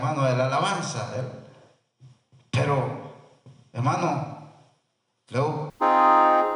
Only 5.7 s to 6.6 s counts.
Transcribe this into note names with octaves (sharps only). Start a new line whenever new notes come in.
C4 D#4 F4 G#4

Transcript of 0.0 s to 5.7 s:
hermano, de la alabanza, pero, hermano, luego